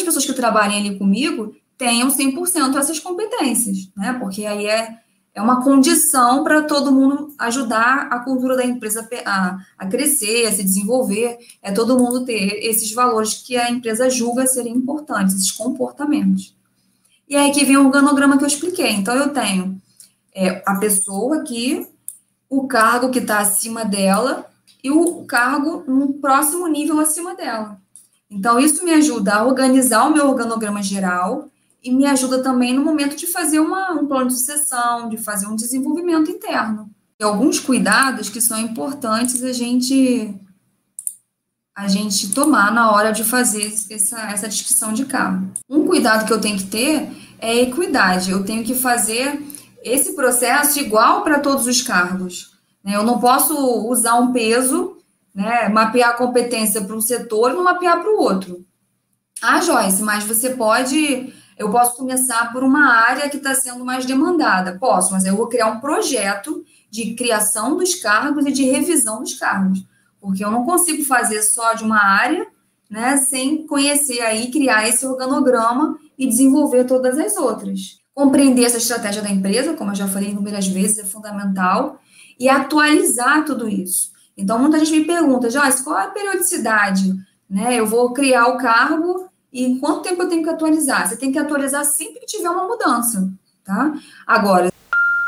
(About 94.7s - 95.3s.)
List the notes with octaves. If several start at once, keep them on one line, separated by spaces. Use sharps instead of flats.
F6